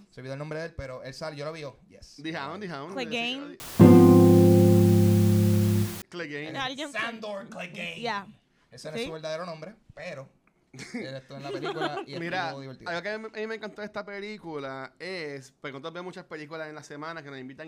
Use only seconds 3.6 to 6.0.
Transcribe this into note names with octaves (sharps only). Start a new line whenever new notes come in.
G#2 F3 B3 C4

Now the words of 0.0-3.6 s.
Se olvidó el nombre de él, pero él sale, yo lo vi. yo, Yes. The Hound, The Hound. Clegane.